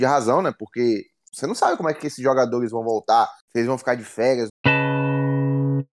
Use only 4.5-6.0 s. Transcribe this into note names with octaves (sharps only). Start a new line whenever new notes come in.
C#3 B4 D#5 A5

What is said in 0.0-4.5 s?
de razão, né? Porque você não sabe como é que esses jogadores vão voltar, se eles vão ficar de férias